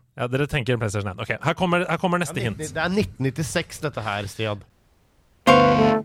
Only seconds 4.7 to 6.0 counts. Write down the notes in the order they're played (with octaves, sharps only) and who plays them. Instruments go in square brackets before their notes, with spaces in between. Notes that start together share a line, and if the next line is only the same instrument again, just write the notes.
[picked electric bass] G1 D2 B3 [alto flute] B4 [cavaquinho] C5 F5 C#6
[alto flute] A3